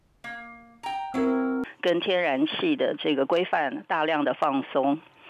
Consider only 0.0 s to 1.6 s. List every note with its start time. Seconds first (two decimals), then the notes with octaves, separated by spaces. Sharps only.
0.24 A#3
0.83 G5 A#5
1.14 F#3 C4 E4 A#4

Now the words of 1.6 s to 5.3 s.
跟天然气的这个规范大量的放松，